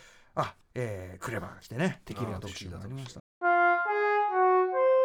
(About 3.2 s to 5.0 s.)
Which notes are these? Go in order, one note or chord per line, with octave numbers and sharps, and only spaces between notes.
F4
G#4
F#4
C5